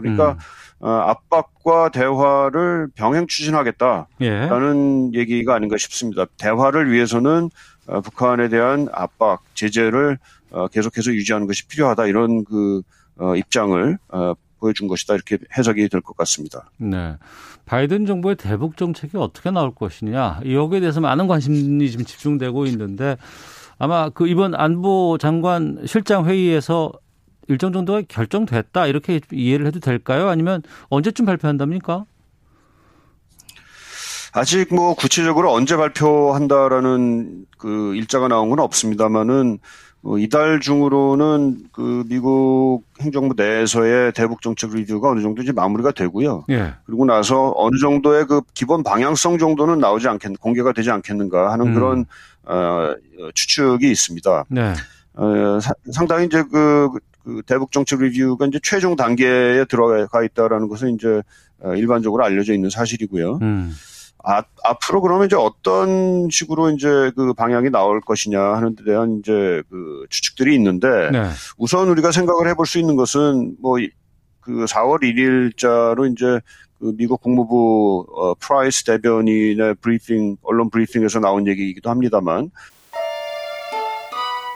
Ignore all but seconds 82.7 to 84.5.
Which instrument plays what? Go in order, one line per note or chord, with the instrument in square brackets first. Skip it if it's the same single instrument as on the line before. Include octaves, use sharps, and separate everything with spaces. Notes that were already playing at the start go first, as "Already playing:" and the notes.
[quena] D5 [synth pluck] E5 A#5 [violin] F5
[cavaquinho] A4
[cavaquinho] B4 D6 D#6 [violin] F#5 B5